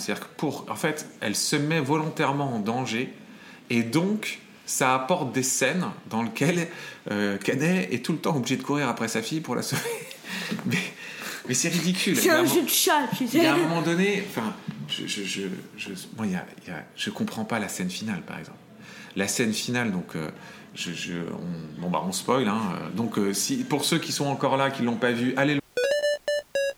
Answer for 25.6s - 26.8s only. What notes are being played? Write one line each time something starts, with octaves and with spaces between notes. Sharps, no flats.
B4
C#5
D5
D5
D5
C#5